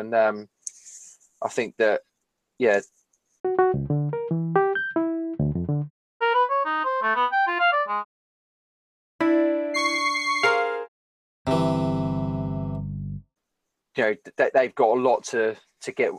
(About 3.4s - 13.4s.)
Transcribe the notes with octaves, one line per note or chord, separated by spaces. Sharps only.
F#4
F#4
C#2
D3
A#4
E3
G4
G6
E4
D2
F2
D3
A#4
B4
C#5
D#4
C5
A3
B3
G5
F4
F5
D5
G#3
D4 E4
C#6 C7
G#4 A#4 C5 F5
G1 C3 E3 C4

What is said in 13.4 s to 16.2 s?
you know, they, they've got a lot to to get.